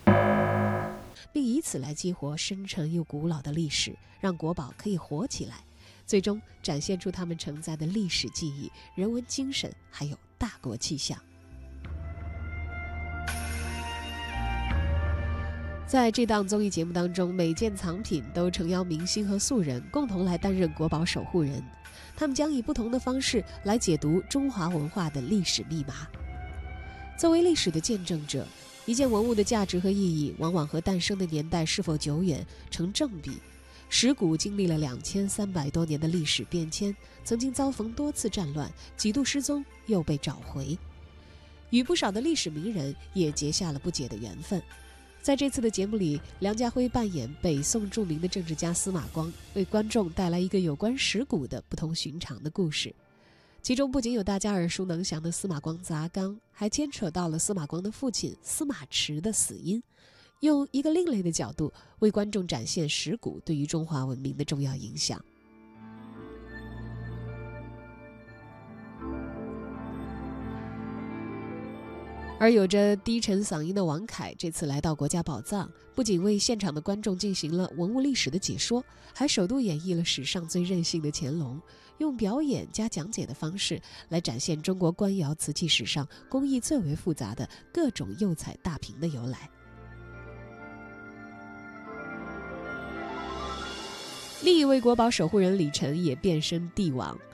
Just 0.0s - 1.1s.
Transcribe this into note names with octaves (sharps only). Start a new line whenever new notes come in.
G#1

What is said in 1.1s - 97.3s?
并以此来激活深沉又古老的历史，让国宝可以活起来，最终展现出他们承载的历史记忆、人文精神，还有大国气象。在这档综艺节目当中，每件藏品都诚邀明星和素人共同来担任国宝守护人，他们将以不同的方式来解读中华文化的历史密码。作为历史的见证者，一件文物的价值和意义往往和诞生的年代是否久远成正比。石鼓经历了两千三百多年的历史变迁，曾经遭逢多次战乱，几度失踪又被找回，与不少的历史名人也结下了不解的缘分。在这次的节目里，梁家辉扮演北宋著名的政治家司马光，为观众带来一个有关石鼓的不同寻常的故事。其中不仅有大家耳熟能详的司马光砸缸，还牵扯到了司马光的父亲司马池的死因，用一个另类的角度为观众展现石鼓对于中华文明的重要影响。而有着低沉嗓音的王凯这次来到国家宝藏，不仅为现场的观众进行了文物历史的解说，还首度演绎了史上最任性的乾隆，用表演加讲解的方式来展现中国官窑瓷器史上工艺最为复杂的各种釉彩大瓶的由来。另一位国宝守护人李晨也变身帝王，